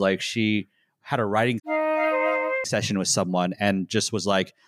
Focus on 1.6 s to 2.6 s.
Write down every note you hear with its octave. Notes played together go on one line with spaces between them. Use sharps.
D#4 F5
F5
C5
F5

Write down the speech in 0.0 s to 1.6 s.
like she had a writing